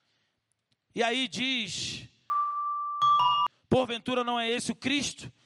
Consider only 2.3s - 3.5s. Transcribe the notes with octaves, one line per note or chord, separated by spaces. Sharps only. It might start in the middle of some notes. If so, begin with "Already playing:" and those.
Already playing: D6
D6
B5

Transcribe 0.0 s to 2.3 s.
E aí diz: